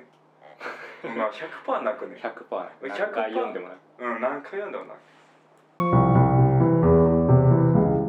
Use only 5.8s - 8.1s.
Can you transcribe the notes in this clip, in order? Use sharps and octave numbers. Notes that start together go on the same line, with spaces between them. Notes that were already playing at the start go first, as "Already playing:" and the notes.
Already playing: F3 C#6
C2
C2
C3
E3
E2
E2
C3
E3
C#2